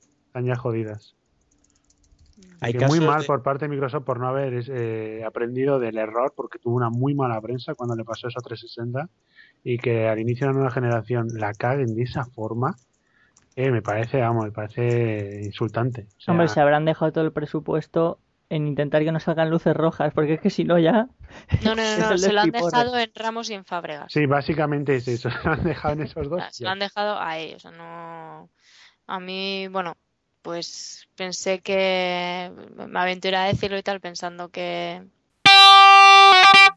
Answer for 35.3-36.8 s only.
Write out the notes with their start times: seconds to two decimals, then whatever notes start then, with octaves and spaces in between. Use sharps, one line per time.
35.46 G4
36.32 F#4
36.43 G4
36.54 G4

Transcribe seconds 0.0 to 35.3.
Están ya jodidas. Hay que muy mal de- por parte de Microsoft por no haber eh, aprendido del error, porque tuvo una muy mala prensa cuando le pasó eso a 360 y que al inicio de la nueva generación la caguen de esa forma, eh, me parece, vamos, me parece insultante. O sea, Hombre, se habrán dejado todo el presupuesto en intentar que no salgan luces rojas, porque es que si no ya... No, no, no, no, se lo han dejado en Ramos y en Fábregas. Sí, básicamente es eso. Se lo han dejado en esos dos. Se lo han dejado a ellos. no... A mí, bueno, pues pensé que me aventuré a decirlo y tal, pensando que